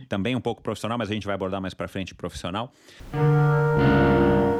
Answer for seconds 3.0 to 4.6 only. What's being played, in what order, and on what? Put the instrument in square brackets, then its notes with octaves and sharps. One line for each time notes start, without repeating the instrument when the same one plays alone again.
[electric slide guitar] D3 [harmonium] A#4
[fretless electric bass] C#2 [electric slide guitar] G2 D4 F4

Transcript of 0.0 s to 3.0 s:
Também um pouco profissional, mas a gente vai abordar mais para frente profissional.